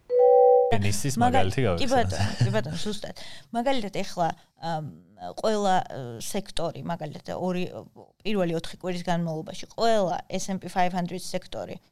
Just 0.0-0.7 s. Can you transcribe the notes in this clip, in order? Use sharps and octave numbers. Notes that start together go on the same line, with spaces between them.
B4 C#5 G5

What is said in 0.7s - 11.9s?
ტენისის მაგალითი გავიხსენე კი ბატონო კი ბატონო ზუსტად. მაგალითად ეხლა ყველა სექტორი მაგალითად ორი პირველი 4 კვირის განმავლობაში ყველა S&P 500 სექტორი